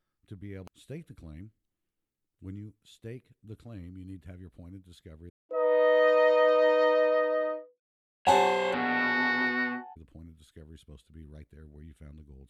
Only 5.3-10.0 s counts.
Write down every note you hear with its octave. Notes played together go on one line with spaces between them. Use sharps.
D#4 B4 D#5
B1 F#3 G4 C5 C#5 F#5 G#5 A5
A#1 B2 F#4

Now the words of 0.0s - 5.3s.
to be able to stake the claim. When you stake the claim, you need to have your point of discovery.